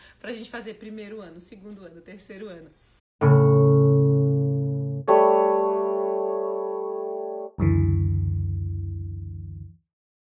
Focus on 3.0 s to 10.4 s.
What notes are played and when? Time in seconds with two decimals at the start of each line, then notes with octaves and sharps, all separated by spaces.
3.21 A2 C#3 C#6
5.08 G3 A3 B4 C#5
7.58 C#2 F#2 D3 E3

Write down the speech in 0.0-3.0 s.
Pra gente fazer primeiro ano, segundo ano, terceiro ano.